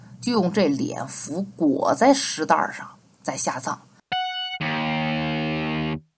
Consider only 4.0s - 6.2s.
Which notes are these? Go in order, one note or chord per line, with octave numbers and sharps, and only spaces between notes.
F#5
D#2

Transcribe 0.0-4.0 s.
就用这脸服裹在尸袋上再下葬，